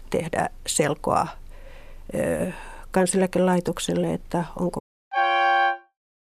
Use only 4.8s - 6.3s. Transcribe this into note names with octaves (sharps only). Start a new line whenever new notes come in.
F4 C#5 G5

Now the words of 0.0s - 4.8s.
tehdä selkoa kansaneläkelaitokselle, että onko